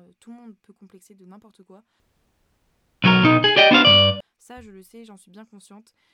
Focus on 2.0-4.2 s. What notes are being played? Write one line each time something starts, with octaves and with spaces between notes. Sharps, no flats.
B1 F#3 A#4
B2 D#4
G#4
G4 D5 D#5 G5
B3 D4 F#4 C5 D5 F5
G2 C3 D5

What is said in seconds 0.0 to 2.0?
Euh, tout le monde peut complexer de n'importe quoi.